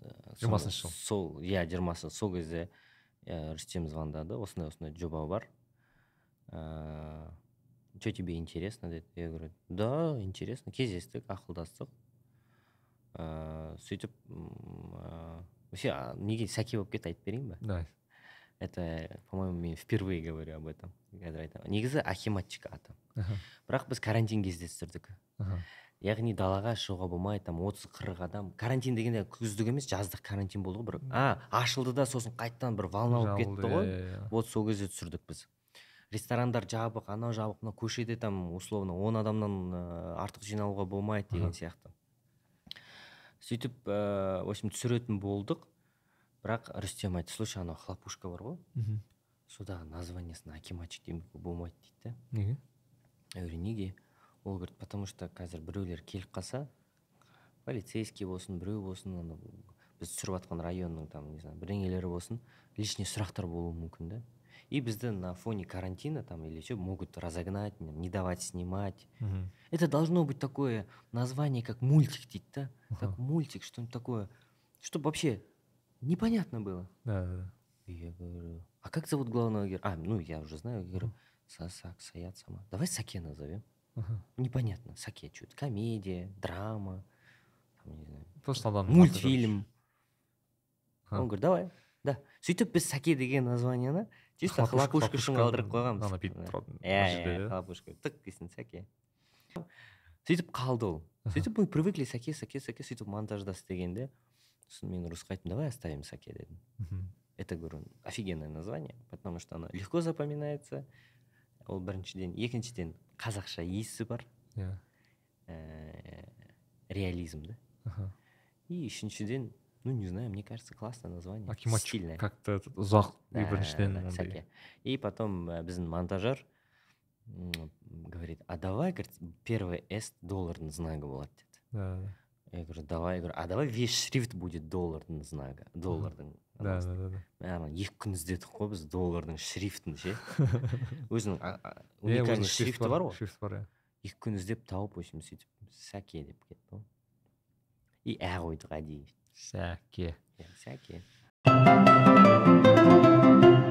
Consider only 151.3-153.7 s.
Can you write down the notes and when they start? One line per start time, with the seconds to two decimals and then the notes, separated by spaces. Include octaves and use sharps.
151.47 C3 E5
151.66 G3 C4 F5
151.86 C3 E5
152.06 G3 C4
152.17 E5
152.25 A2 D5
152.45 F3 C4
152.64 A2 C5
152.77 E4
152.84 F3 C4
152.90 F4
153.03 C3 E4
153.22 G3 C4
153.42 C3 F4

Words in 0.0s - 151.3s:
Жиырмасыншы жыл. сол иә жиырмасыншы сол кезде ә, рүстем звондады осындай осындай жоба бар. Ыыы че тебе интересно деді я говорю да интересно. Кездестік ақылдастық ыыы сөйтіп ә, вообще неге сәке болып кетті айтып берейін ба да это по моему мен впервые говорю об этом. Қазір айтамын негізі ахиматчик аты аха бірақ біз карантин кездестірдік. Аха яғни далаға шығуға болмайды там отыз қырық адам карантин дегенде күздік емес жаздық карантин болды ғой бір. А ашылды да сосын қайтадан бір волна болып кетті ғой. иә, иә, иә. вот сол кезде түсірдік біз. Ресторандар жабық анау жабық мына көшеде там условно он адамнан ә, артық жиналуға болмайды деген сияқты. Сөйтіп ә, в общем түсіретін болдық. бірақ рүстем айтты слушай анау хлопушка бар ғой мхм. содағы названиесін акиматчик демеуге болмайды дейді да неге я говорю неге ол говорит потому что қазір біреулер келіп қалса полицейский болсын біреу болсын ана біз түсіріп жатқан районның там не знаю бірдеңелері болсын лишний сұрақтар болуы мүмкін да и бізді на фоне карантина там или еще могут разогнать не давать снимать мхм. это должно быть такое название как мультик дейді да как мультик что нибудь такое чтобы вообще непонятно было да да да и я говорю, а как зовут главного героя? А, ну я уже знаю, я говорю, Сасак, Саят, Сама. Давай Саке назовем. Аха. Непонятно, Саке что-то. Комедия, драма, там, не знаю, просто адам мультфильм. Ха. Он говорит, давай. Да. сөйтіп біз сәке деген названиені чисто Хлопушка, хлопушка үшін хлопушка. қалдырып қойғанбыз Ана бүйтіп тұратын иә мына жерде, иә иә? хлопушка тық дейсің сәке сөйтіп қалды ол сөйтіп мы привыкли сәке сәке сәке сөйтіп монтажда істегенде сосын мен ұрысқа айттым давай оставим сәке дедім Мхм. это говорю офигенное название потому что оно легко запоминается ол біріншіден екіншіден қазақша иісі бар иә ә, реализм да аха и үшіншіден ну не знаю мне кажется классное название акиматчик стильное как-то этот ұзақ и Да, біріншіден да, андай сәке. и потом ә, біздің монтажер м, говорит а давай говорит первый с доллардың знагы болады деді да да Я говорю давай я говорю а давай весь шрифт будет доллардың знагы доллардың да да да ана екі күн іздедік қой біз доллардың шрифтін ше өзінің уникальный шрифті бар ғой шрифт бар иә екі күн іздеп тауып в общем сөйтіп сәке деп кетті ғой и ә қойдық әдейі сәке Иә, сәке